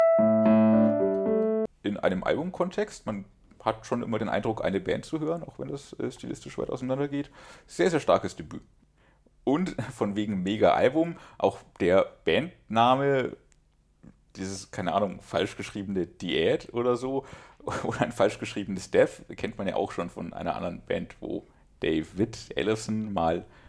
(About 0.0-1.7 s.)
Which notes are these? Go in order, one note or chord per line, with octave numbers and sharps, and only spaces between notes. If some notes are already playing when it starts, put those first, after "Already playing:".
Already playing: E5
A2
A2
D4
G3
A3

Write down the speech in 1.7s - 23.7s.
in einem Albumkontext. Man hat schon immer den Eindruck, eine Band zu hören, auch wenn das äh, stilistisch weit auseinander geht. Sehr, sehr starkes Debüt. Und von wegen Mega-Album, auch der Bandname, dieses, keine Ahnung, falsch geschriebene Diät oder so, oder ein falsch geschriebenes Death, kennt man ja auch schon von einer anderen Band, wo David Ellison mal